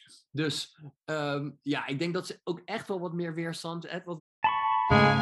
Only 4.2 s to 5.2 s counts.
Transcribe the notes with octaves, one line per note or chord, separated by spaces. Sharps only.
A5 B5 C#6
G#2 C#3 G#3 A3 F5 G#5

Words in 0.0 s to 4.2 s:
Dus ehm, ja, ik denk dat ze ook echt wel wat meer weerstand, echt wat